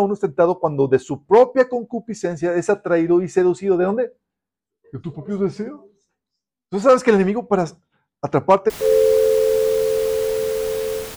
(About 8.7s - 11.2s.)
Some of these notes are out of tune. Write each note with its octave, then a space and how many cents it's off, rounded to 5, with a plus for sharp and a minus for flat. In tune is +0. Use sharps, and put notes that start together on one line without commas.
A4 +0 C5 +0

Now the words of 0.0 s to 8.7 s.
uno es tentado cuando de su propia concupiscencia es atraído y seducido. ¿De dónde? De tu propio deseo. Tú sabes que el enemigo para atraparte